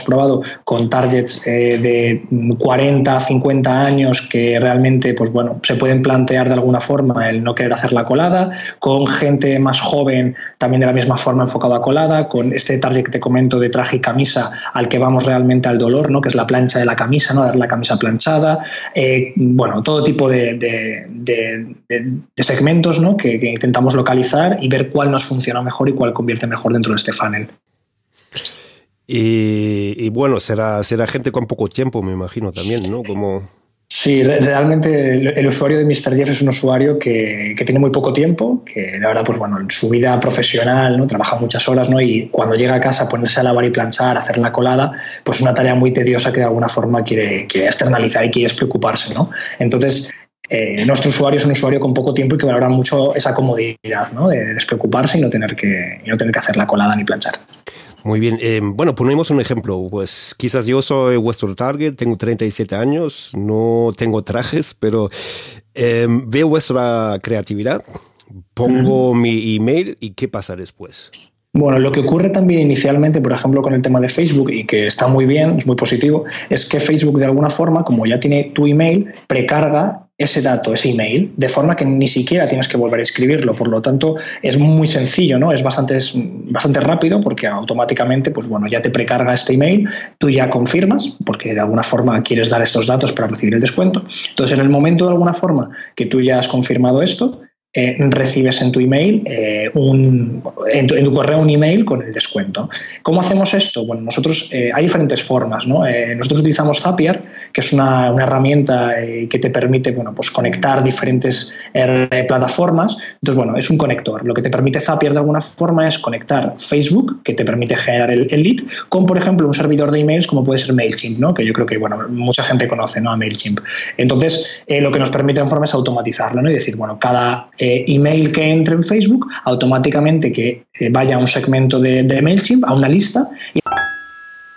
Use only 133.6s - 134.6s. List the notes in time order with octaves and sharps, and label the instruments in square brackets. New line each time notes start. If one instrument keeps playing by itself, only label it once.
[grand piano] E6
G5
G#6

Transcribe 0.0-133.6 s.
probado con targets eh, de 40, 50 años que realmente, pues bueno, se pueden plantear de alguna forma el no querer hacer la colada, con gente más joven también de la misma forma enfocada a colada, con este target que te comento de traje y camisa al que vamos realmente al dolor, ¿no? que es la plancha de la camisa, ¿no? dar la camisa planchada, eh, bueno, todo tipo de, segmentos ¿no? que, intentamos localizar y ver cuál nos funciona mejor y cuál convierte mejor dentro de este funnel. Y, bueno, será, será gente con poco tiempo, me imagino también, ¿no? Como... Sí, realmente el, usuario de Mr. Jeff es un usuario que, tiene muy poco tiempo, que la verdad, pues bueno, en su vida profesional, ¿no? Trabaja muchas horas, ¿no? Y cuando llega a casa, ponerse a lavar y planchar, hacer la colada, pues es una tarea muy tediosa que de alguna forma quiere, externalizar y quiere preocuparse, ¿no? Entonces, eh, nuestro usuario es un usuario con poco tiempo y que valora mucho esa comodidad, ¿no? De despreocuparse y no tener que, y no tener que hacer la colada ni planchar. Muy bien. Eh, bueno, ponemos un ejemplo. Pues quizás yo soy vuestro target, tengo 37 años, no tengo trajes, pero eh, veo vuestra creatividad, pongo mi email y ¿qué pasa después? Bueno, lo que ocurre también inicialmente, por ejemplo, con el tema de Facebook y que está muy bien, es muy positivo, es que Facebook de alguna forma, como ya tiene tu email, precarga ese dato, ese email, de forma que ni siquiera tienes que volver a escribirlo. Por lo tanto, es muy sencillo, ¿no? Es bastante, bastante rápido porque automáticamente, pues bueno, ya te precarga este email, tú ya confirmas, porque de alguna forma quieres dar estos datos para recibir el descuento. Entonces, en el momento de alguna forma que tú ya has confirmado esto, eh, recibes en tu email eh, un, en tu, correo un email con el descuento. ¿Cómo hacemos esto? Bueno, nosotros eh, hay diferentes formas. ¿no? nosotros utilizamos Zapier, que es una, una herramienta que te permite bueno, pues conectar diferentes plataformas. Entonces, bueno, es un conector. Lo que te permite Zapier de alguna forma es conectar Facebook, que te permite generar el, lead, con, por ejemplo, un servidor de emails como puede ser MailChimp, ¿no? que yo creo que bueno, mucha gente conoce ¿no? a MailChimp. Entonces, lo que nos permite de forma es automatizarlo ¿no? y decir, bueno, cada email que entre en Facebook, automáticamente que eh, vaya a un segmento de, MailChimp, a una lista, y